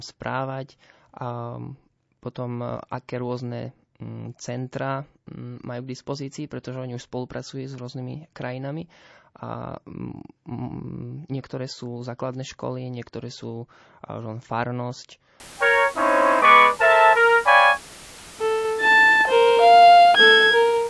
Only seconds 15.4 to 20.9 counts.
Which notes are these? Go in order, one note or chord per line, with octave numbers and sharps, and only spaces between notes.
A#4 C#5 G5
C4 C#4 D#4 E4 C5 C#5
G#3 B3 B4 D5 C#6 D6
A4 A#4 C5 E5 A5
A#4
C#5 D5 F5 G5 G#5 B5
A4
A5 A6
A#4 C5
F5
A4 G#6
A#4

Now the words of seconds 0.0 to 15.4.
tam správať a potom a, aké rôzne mm, centra mm, majú k dispozícii, pretože oni už spolupracujú s rôznymi krajinami a mm, niektoré sú základné školy, niektoré sú že len farnosť.